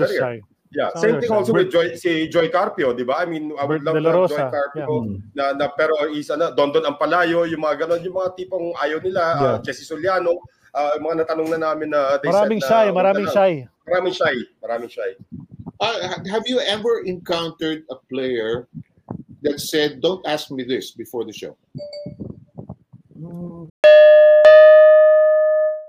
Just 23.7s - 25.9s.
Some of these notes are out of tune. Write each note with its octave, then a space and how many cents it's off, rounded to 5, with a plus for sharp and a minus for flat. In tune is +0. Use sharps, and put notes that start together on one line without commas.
D#5 -40
D#5 -10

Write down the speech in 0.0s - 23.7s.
just career. shy. Yeah, Some same of thing also shy. with Joy, si Joy Carpio, di ba? I mean, I would Bert love to have Joy Carpio yeah. na, na pero is ano, Dondon Ampalayo, yung mga ganon, yung mga tipong ayaw nila, uh, Yeah. Jesse Soliano, uh, yung mga natanong na namin na they Maraming said shy, na, maraming ano, shy. Maraming shy, maraming shy. Uh, ha- have you ever encountered a player that said, "Don't ask me this before the show"? Hmm,